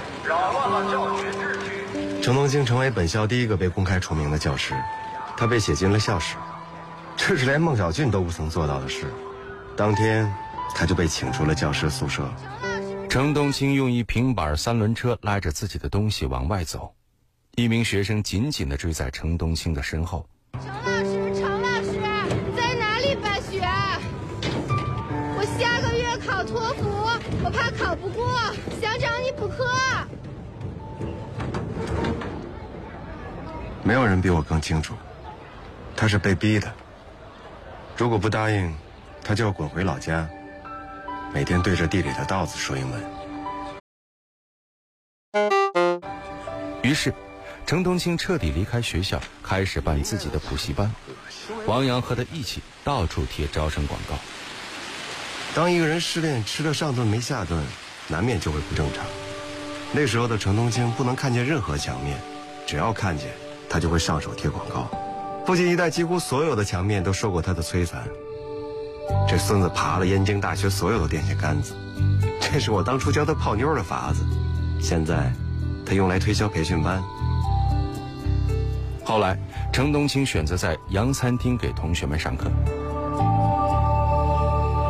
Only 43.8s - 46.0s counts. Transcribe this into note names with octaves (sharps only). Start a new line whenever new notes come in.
G#3
G4
F3